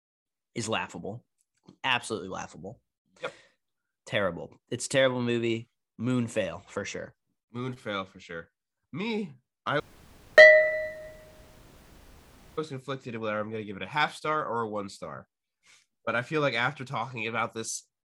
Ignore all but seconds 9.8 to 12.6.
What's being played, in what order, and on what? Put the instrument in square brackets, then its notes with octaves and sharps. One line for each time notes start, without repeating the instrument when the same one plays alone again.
[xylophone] D#5 B6